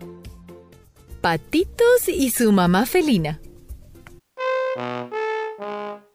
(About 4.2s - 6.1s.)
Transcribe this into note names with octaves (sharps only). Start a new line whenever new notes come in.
C5
B2
A4
G#3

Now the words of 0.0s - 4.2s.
Patitos y su mamá felina.